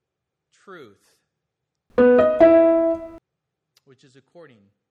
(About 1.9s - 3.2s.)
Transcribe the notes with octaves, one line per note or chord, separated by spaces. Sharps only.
B3
D#5
E4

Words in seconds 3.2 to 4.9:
which is according